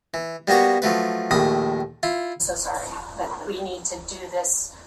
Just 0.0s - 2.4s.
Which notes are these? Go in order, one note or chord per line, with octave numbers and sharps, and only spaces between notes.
E3
G3 A#3 B3 F#4 C#5
F3 F#3 A3 B4
A#1 D#2 A2 B5 D#6
E4 F4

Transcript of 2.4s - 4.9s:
so sorry. But we need to do this